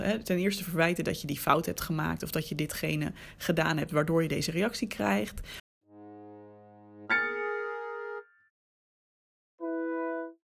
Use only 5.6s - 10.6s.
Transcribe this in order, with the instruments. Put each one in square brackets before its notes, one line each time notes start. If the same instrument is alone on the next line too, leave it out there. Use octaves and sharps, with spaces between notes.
[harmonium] G#2
[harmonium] G#4 A#4 [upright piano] F6 A6 C#7
[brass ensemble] E4 B4